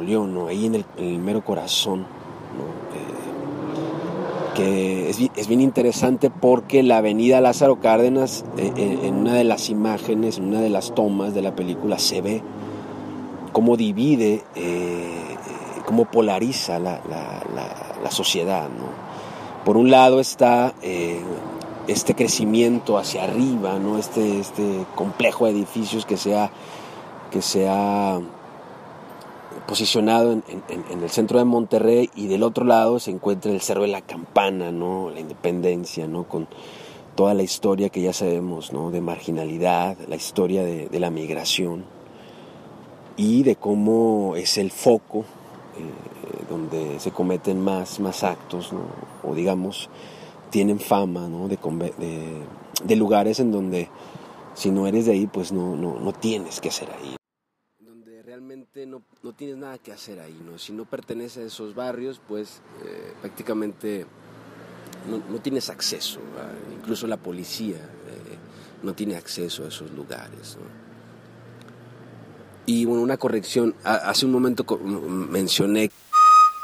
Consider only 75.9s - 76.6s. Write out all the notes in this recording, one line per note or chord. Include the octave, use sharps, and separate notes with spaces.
D#6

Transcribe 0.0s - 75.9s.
León, ¿no? ahí en el, mero corazón. Eh, que es, bien interesante porque la avenida Lázaro Cárdenas, eh, eh, en una de las imágenes, en una de las tomas de la película, se ve cómo divide, cómo polariza la, sociedad. Por un lado está este crecimiento hacia arriba, ¿no? este, este complejo de edificios que se que se ha posicionado en, el centro de Monterrey y del otro lado se encuentra el Cerro de la Campana, ¿no? la Independencia, ¿no? con toda la historia que ya sabemos ¿no? de marginalidad, la historia de, la migración y de cómo es el foco eh, donde se cometen más, más actos, ¿no? o digamos, tienen fama de, lugares en donde si no eres de ahí, pues no, no, no tienes que ser ahí realmente no, no, tienes nada que hacer ahí, ¿no? Si no perteneces a esos barrios, pues eh, prácticamente no, no, tienes acceso, incluso la policía eh, no tiene acceso a esos lugares, Y bueno, una corrección, hace un momento mencioné